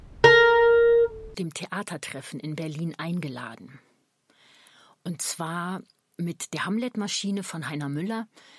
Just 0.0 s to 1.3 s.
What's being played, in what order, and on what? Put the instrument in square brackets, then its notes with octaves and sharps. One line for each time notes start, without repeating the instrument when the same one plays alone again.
[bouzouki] A#4